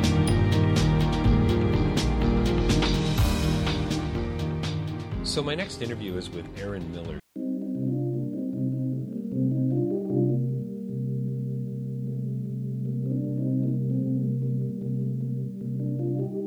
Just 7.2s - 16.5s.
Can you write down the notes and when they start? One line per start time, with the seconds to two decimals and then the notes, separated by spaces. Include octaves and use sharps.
7.36 G3 C4 D#4
7.62 C4 D#4
7.75 C3
7.82 D#4
7.87 D4 F4
8.13 G3 A#3 D4
8.33 C4 D#4
8.53 C3 C4 D#4
8.72 C4 D#4
8.93 G3 A3
9.08 C4
9.13 A#3
9.31 C3 A3 C4
9.51 C4 D#4
9.71 G3 D4 F4
9.90 D#4 G4
10.05 G4
10.10 C3 D4 F4
10.29 A#3
10.49 G3
10.89 C3
11.28 G3
11.68 C3
12.07 G3 A3
12.45 C3
12.85 G3 A#3
13.06 C4
13.11 A#3 D4
13.25 C3
13.37 C4 D#4
13.63 G3 A#3
13.90 A3 C4
14.03 C3
14.16 A#3
14.42 G3 A#3
14.62 A#3
14.81 C3 A#3
15.01 A3
15.21 G3 A#3
15.61 C3 A#3
15.79 A#3 D4
15.99 G3 D4 F4
16.19 D#4 G4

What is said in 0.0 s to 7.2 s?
So, my next interview is with Erin Miller.